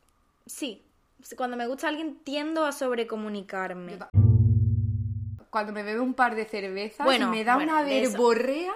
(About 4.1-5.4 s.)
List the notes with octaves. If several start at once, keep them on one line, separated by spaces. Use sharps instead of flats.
C#2 G2 A#2 A3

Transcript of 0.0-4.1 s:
Sí. Cuando me gusta alguien tiendo a sobrecomunicarme.